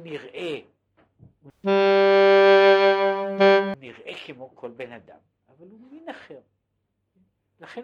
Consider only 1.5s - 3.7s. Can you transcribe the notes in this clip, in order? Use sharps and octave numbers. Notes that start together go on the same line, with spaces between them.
G3
G3